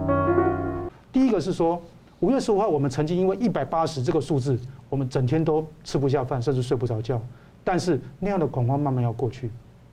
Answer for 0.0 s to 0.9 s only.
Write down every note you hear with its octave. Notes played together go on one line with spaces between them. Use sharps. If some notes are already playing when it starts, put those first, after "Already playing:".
Already playing: F#2 D#3
C#4
F4
F#4
F4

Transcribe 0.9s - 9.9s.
第一个是说。五月十五号，我们曾经因为一百八十这个数字，我们整天都吃不下饭，甚至睡不着觉。但是那样的恐慌慢慢要过去。